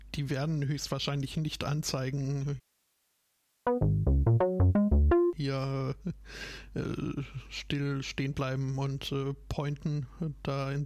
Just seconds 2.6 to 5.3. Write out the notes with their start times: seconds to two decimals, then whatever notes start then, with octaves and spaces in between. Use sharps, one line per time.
3.67 B3
3.81 G#1
4.07 C#2
4.26 A#2
4.40 F#3
4.60 F#2
4.75 G#3
4.91 D2
5.11 F4